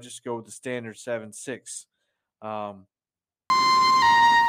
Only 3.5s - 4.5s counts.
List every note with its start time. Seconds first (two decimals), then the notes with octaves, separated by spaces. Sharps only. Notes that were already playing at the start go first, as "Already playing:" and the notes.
Already playing: C6
4.02 A#5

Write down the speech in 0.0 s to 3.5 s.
just go with the standard seven six. Um,